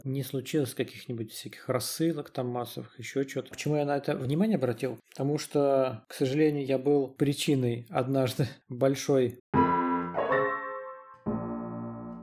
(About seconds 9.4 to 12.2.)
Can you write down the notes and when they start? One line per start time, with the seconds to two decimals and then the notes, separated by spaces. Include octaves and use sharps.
9.54 F2 A#4 B5
10.14 C#5 D#5 E5 F#5
10.29 C5 A5 C#6 E6 A6 A#6
11.26 A#1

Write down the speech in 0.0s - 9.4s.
не случилось каких-нибудь всяких рассылок там массовых, еще что-то. Почему я на это внимание обратил? Потому что, к сожалению, я был причиной однажды большой